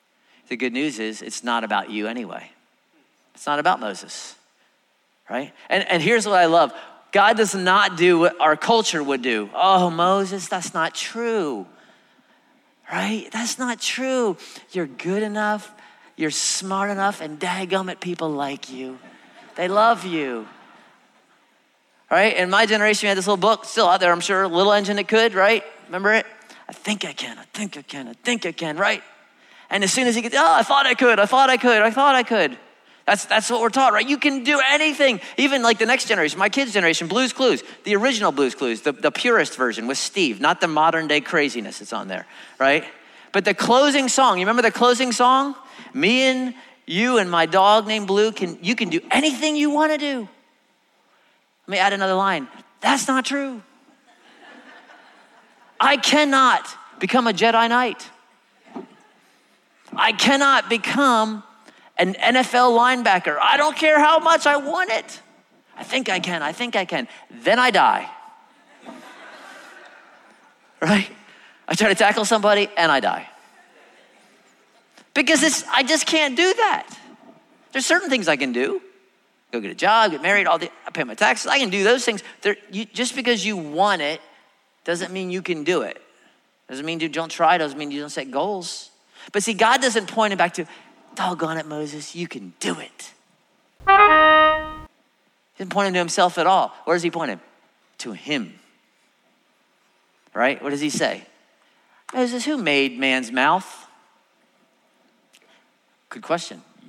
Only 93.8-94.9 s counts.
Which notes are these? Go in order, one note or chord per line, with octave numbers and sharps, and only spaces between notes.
G4
G#4
D#4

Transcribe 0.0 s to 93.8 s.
The good news is it's not about you anyway. It's not about Moses, right? And, and here's what I love God does not do what our culture would do. Oh, Moses, that's not true, right? That's not true. You're good enough, you're smart enough, and daggum it, people like you. They love you right? In my generation, we had this little book still out there, I'm sure, Little Engine That Could, right? Remember it? I think I can, I think I can, I think I can, right? And as soon as he gets, oh, I thought I could, I thought I could, I thought I could. That's, that's what we're taught, right? You can do anything. Even like the next generation, my kids' generation, Blues Clues, the original Blues Clues, the, the purest version with Steve, not the modern day craziness that's on there, right? But the closing song, you remember the closing song? Me and you and my dog named Blue can, you can do anything you want to do. Let me add another line. That's not true. I cannot become a Jedi Knight. I cannot become an NFL linebacker. I don't care how much I want it. I think I can. I think I can. Then I die. Right? I try to tackle somebody and I die. Because it's, I just can't do that. There's certain things I can do go get a job, get married, all the, I pay my taxes. I can do those things. You, just because you want it doesn't mean you can do it. Doesn't mean you don't try, doesn't mean you don't set goals. But see, God doesn't point it back to, doggone it, Moses, you can do it.